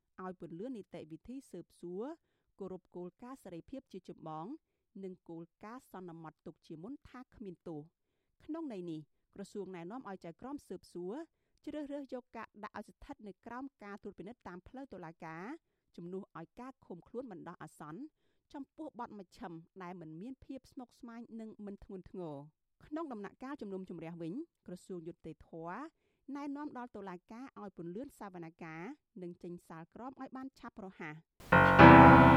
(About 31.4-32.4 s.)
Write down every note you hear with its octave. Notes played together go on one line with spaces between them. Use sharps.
F#1
E2 C3 E3 G3
F#1